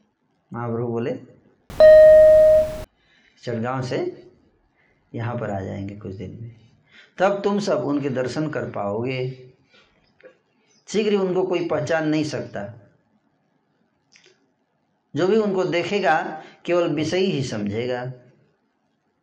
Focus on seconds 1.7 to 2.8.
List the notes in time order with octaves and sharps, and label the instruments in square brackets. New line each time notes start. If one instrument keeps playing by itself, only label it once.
[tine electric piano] D#5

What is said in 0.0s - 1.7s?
महाप्रभु बोले